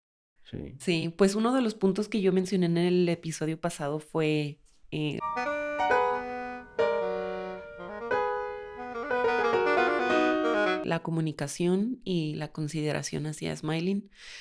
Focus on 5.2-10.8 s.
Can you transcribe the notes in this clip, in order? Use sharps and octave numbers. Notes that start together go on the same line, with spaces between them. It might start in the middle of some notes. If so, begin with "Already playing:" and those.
Already playing: A#5 D6
B3
D4
F#5 A#5
G#4 B4
B3
G#3 A#4 D5
G#3
F#3
F3
G#3
A#3
G#4 B4
B3
A#3
D4
B3 B4
B3 A#4
G#4
A#3
F#4 A#4
D4
B3 F4
D4
B3
D#4 F#4
A#3
G#3
F#3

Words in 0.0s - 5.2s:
Sí. Sí, pues uno de los puntos que yo mencioné en el episodio pasado fue eh,